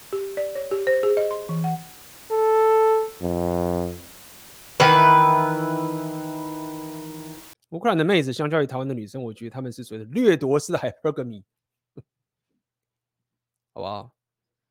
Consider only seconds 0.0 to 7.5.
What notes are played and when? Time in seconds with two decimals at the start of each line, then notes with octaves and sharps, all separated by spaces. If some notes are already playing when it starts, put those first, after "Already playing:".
0.13 G4
0.37 D5
0.55 C#5
0.71 G4
0.87 C5
1.03 G#4
1.17 D#5
1.31 C6
1.49 E3
1.64 F#5
2.31 A4
3.22 F2
4.80 D#3 E3 B4